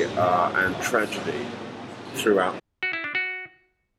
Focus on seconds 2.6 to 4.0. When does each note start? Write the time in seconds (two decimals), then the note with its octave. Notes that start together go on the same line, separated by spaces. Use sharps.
2.83 F#4
2.93 E4
3.04 D4
3.15 F#4